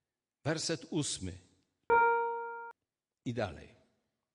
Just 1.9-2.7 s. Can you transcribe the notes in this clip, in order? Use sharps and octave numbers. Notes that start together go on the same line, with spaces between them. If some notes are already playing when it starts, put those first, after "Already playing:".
Already playing: A#4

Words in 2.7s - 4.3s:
i dalej.